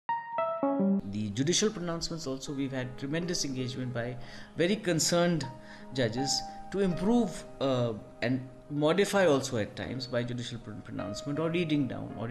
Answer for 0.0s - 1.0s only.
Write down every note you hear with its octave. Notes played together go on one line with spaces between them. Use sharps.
A#5
E5
C#4
G3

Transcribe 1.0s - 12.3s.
the judicial pronouncements, also we've had tremendous engagement by very concerned judges to improve uh, and modify also at times by judicial pronouncement or reading down or